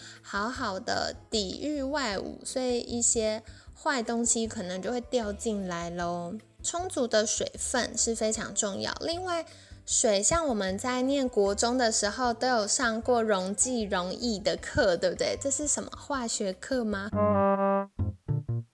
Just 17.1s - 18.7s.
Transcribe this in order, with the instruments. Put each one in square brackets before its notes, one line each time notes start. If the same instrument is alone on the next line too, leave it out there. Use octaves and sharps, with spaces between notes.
[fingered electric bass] G2 [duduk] G#3
[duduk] G3
G3
[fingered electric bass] F2 G#2
A#2 D3
A#2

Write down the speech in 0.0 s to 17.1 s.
好好的抵御外物，所以一些坏东西可能就会掉进来喽。充足的水分是非常重要。另外，水像我们在念国中的时候都有上过溶剂溶液的课，对不对？这是什么化学课吗？